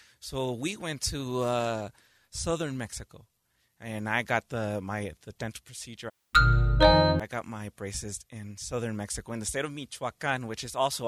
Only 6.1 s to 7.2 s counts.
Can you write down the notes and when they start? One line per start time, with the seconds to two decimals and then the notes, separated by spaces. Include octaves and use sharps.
6.35 G1 A#2 D3 D#6 F6 F#6
6.81 F2 D#3 D#4 C5 D#5 G#5